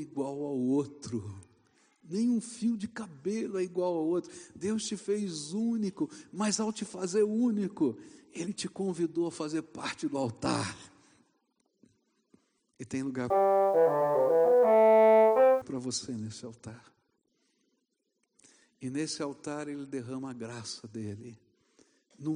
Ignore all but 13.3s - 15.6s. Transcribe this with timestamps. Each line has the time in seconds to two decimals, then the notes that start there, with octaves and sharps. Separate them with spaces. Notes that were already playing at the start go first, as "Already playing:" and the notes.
Already playing: G3
13.73 E3
13.86 D3
14.01 D3
14.14 C3
14.27 E3
14.45 B3
14.63 A3
15.36 C4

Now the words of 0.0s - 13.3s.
igual ao outro. Nenhum fio de cabelo é igual ao outro. Deus te fez único, mas ao te fazer único, Ele te convidou a fazer parte do altar. E tem lugar